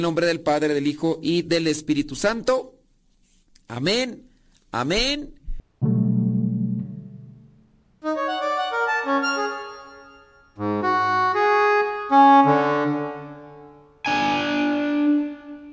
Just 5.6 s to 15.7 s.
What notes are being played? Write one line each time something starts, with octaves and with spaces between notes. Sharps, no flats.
B2 D3 F#3 G3 A3
D#4
C#5
F#5
D5
F#5
A#4
A5
C#4
F6
G#4
G#2
F#4
G#4
C#4
D3
D4 G#5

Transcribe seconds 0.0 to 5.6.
nombre del Padre, del Hijo y del Espíritu Santo. Amén, amén